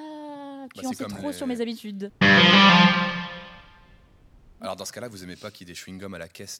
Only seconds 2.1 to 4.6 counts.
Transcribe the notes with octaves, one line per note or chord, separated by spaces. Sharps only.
G2
F3
G3
F3